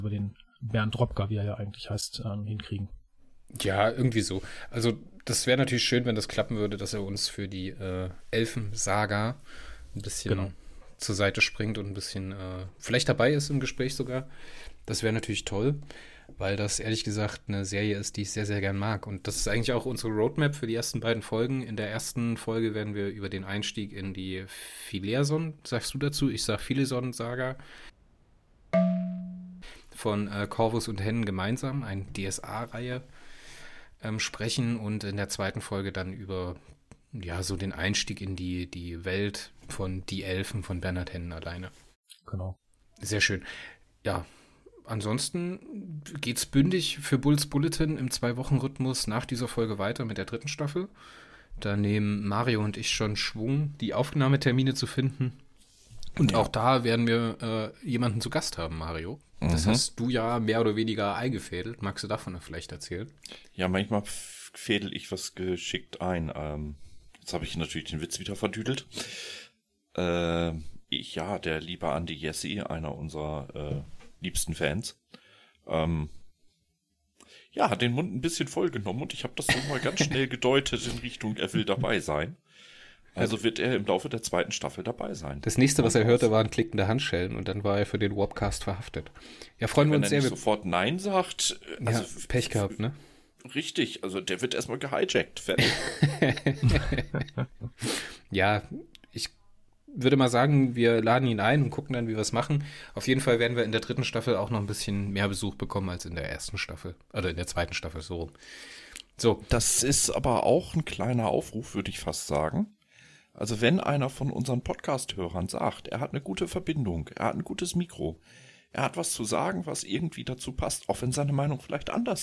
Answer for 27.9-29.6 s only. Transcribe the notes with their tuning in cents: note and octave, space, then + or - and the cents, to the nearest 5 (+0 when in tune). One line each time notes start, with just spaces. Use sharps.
F#3 -35 E5 +0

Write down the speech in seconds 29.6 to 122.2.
von äh, Corvus und Hennen gemeinsam, eine DSA-Reihe, ähm, sprechen und in der zweiten Folge dann über ja so den Einstieg in die, die Welt von Die Elfen von Bernhard Hennen alleine. Genau. Sehr schön. Ja, ansonsten geht's bündig für Bulls Bulletin im Zwei-Wochen-Rhythmus nach dieser Folge weiter mit der dritten Staffel. Da nehmen Mario und ich schon Schwung, die Aufnahmetermine zu finden. Und ja. auch da werden wir äh, jemanden zu Gast haben, Mario. Das mhm. hast du ja mehr oder weniger eingefädelt. Magst du davon vielleicht erzählen? Ja, manchmal fädel ich was geschickt ein. Ähm, jetzt habe ich natürlich den Witz wieder verdüdelt. Äh, ich, ja, der liebe Andy Jesse, einer unserer äh, liebsten Fans, ähm, ja, hat den Mund ein bisschen voll genommen und ich habe das so mal ganz schnell gedeutet in Richtung, er will dabei sein. Also wird er im Laufe der zweiten Staffel dabei sein. Das nächste, was er hörte, waren klickende Handschellen und dann war er für den Warpcast verhaftet. Ja, freuen Wenn wir uns sehr. Wenn er sofort Nein sagt, also ja, Pech gehabt, ne? Richtig, also der wird erstmal gehijackt. ja, ich würde mal sagen, wir laden ihn ein und gucken dann, wie wir es machen. Auf jeden Fall werden wir in der dritten Staffel auch noch ein bisschen mehr Besuch bekommen als in der ersten Staffel. Oder in der zweiten Staffel so rum. So. Das ist aber auch ein kleiner Aufruf, würde ich fast sagen. Also wenn einer von unseren Podcast-Hörern sagt, er hat eine gute Verbindung, er hat ein gutes Mikro, er hat was zu sagen, was irgendwie dazu passt, auch wenn seine Meinung vielleicht anders